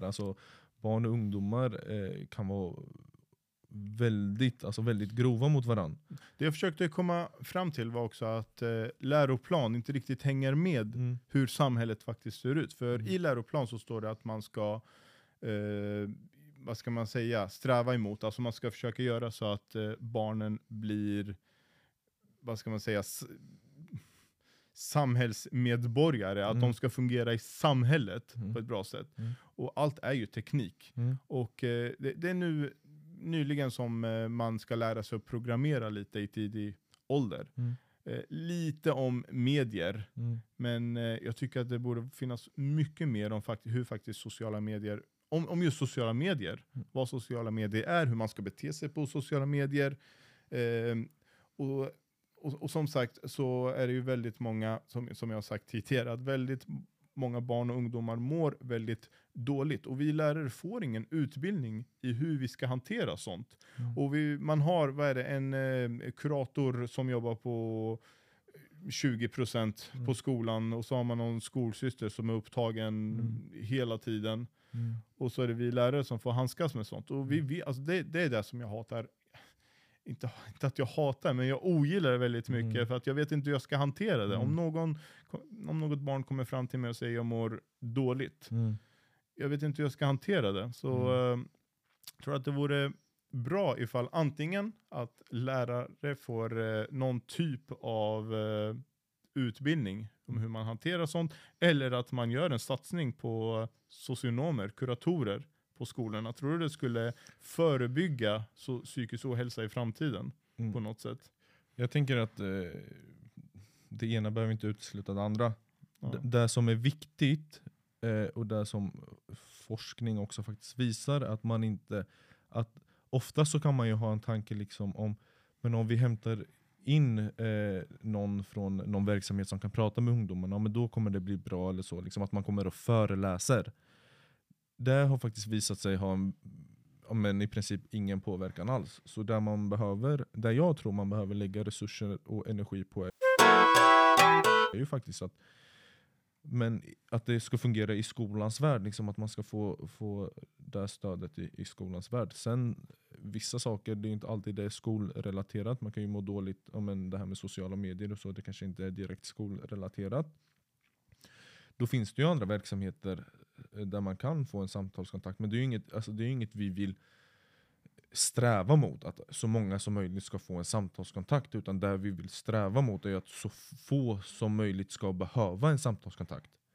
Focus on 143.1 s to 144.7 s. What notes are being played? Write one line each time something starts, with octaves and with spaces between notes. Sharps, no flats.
C5
F#3 A3 A#3 E4 B4 E5 C#6
G4 C#5
E3 G4
A3 B4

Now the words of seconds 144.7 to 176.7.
ju faktiskt att men att det ska fungera i skolans värld, liksom att man ska få, få det stödet i, i skolans värld. Sen vissa saker, det är inte alltid det är skolrelaterat. Man kan ju må dåligt om det här med sociala medier och så, det kanske inte är direkt skolrelaterat. Då finns det ju andra verksamheter där man kan få en samtalskontakt, men det är ju inget, alltså det är inget vi vill sträva mot, att så många som möjligt ska få en samtalskontakt, utan det vi vill sträva mot är att så få som möjligt ska behöva en samtalskontakt.